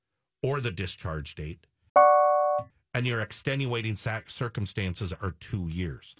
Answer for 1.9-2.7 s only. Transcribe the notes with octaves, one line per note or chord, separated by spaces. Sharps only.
D5 F#5 C#6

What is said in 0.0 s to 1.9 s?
or the discharge date.